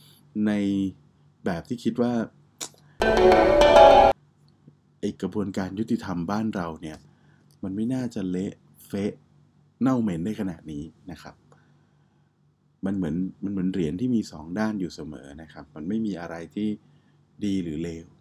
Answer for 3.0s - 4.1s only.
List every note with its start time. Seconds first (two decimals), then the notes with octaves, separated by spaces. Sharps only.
3.02 A3 B4
3.17 F#3
3.25 C#5
3.32 E3
3.46 D5
3.61 D4
3.69 E5
3.76 C#4
3.90 C#4 G5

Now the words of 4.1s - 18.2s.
ไอกระบวนการยุติธรรมบ้านเราเนี่ยมันไม่น่าจะเละเฟะเน่าเหม็นได้ขนาดนี้นะครับ มันเหมือนมันเหมือนเหรียญที่มี 2 ด้านอยู่เสมอนะครับ มันไม่มีอะไรที่ ดีหรือเลว